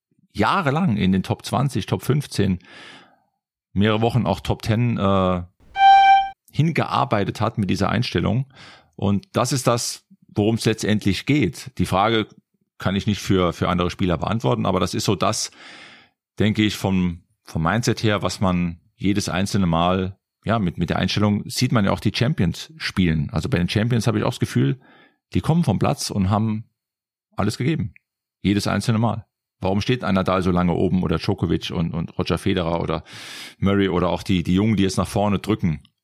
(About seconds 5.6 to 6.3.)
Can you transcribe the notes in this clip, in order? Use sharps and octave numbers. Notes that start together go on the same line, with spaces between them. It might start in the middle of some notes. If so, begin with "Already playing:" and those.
G5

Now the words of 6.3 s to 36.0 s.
hingearbeitet hat mit dieser Einstellung. Und das ist das, worum es letztendlich geht. Die Frage kann ich nicht für, für andere Spieler beantworten, aber das ist so das, denke ich, vom, vom Mindset her, was man jedes einzelne Mal ja, mit, mit der Einstellung sieht man ja auch die Champions spielen. Also bei den Champions habe ich auch das Gefühl, die kommen vom Platz und haben alles gegeben. Jedes einzelne Mal. Warum steht einer da so lange oben oder Djokovic und, und Roger Federer oder Murray oder auch die, die Jungen, die jetzt nach vorne drücken?